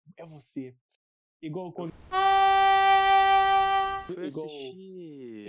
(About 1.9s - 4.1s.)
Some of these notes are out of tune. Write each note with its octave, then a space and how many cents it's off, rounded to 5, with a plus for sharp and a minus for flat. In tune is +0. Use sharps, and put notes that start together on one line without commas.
G4 -10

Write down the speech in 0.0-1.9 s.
é você. Igual quando.